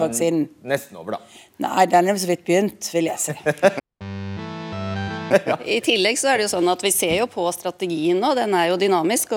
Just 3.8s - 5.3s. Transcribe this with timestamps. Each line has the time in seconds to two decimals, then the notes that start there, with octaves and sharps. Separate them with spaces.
4.01 G2
4.37 E3 A3
4.72 G2 E5
4.96 G5
5.08 E3 A3